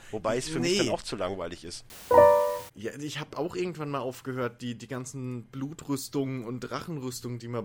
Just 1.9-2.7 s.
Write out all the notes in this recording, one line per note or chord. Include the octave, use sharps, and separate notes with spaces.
B4 D5 A#5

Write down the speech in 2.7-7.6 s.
Ja, ich habe auch irgendwann mal aufgehört, die, die ganzen Blutrüstungen und Drachenrüstungen, die man